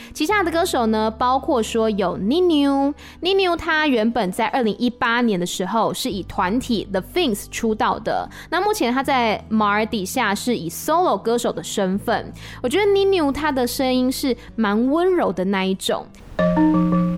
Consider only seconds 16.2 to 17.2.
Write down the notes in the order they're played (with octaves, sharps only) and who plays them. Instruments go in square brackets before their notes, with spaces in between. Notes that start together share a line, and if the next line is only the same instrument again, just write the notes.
[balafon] F3 D#5
D#4
F3
F3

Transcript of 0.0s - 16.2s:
旗下的歌手呢，包括说有 Ninu，Ninu 他原本在二零一八。八年的时候是以团体 The Things 出道的，那目前他在 Mar 底下是以 solo 歌手的身份。我觉得 Ninu 他的声音是蛮温柔的那一种。